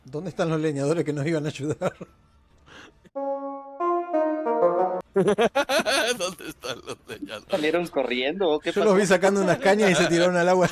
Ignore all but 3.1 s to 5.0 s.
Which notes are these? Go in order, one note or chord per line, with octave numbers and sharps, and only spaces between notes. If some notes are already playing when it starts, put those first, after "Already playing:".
C#4
F4
D#4
A#3
F3
F#3